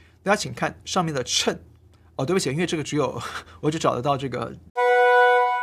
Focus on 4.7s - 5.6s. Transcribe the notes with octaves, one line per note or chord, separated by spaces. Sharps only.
B4 F#5